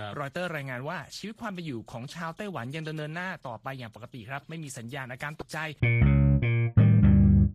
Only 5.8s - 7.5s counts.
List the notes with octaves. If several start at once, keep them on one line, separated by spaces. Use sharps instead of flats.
A#2
C#2 C#3
A#2
A2 D#3 E3 G3
D2 G2 A#2 G3